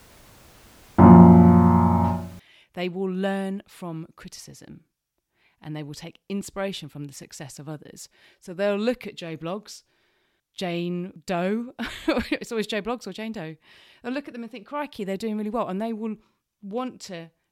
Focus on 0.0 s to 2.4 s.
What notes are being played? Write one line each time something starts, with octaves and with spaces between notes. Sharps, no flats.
F#2 A#2 F3